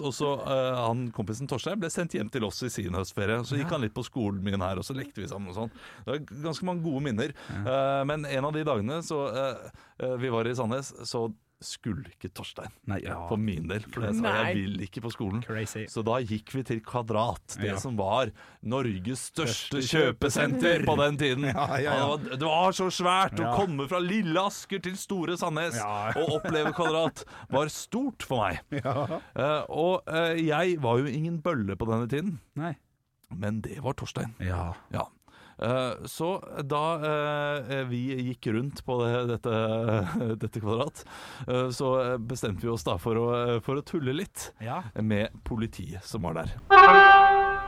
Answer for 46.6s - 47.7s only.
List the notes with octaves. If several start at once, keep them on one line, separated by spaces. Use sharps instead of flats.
G4
F#4
G4
F#3
G4